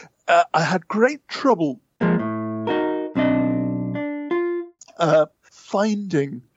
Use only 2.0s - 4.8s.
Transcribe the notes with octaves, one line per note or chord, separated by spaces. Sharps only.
F3 G#3 A#3
A2
D#4 F#4 A#4
B1 C4 D4 D#5
D4
F4